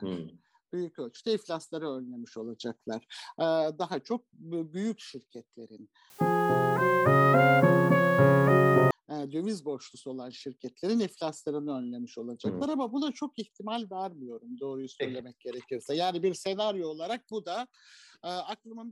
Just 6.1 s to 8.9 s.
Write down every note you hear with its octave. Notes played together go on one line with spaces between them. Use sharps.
F3 G#4
C3
F#3 C5
C#3 D#5
C4 F5
F3 C#5
F3 C#5
C#3
F#3 D#5
C3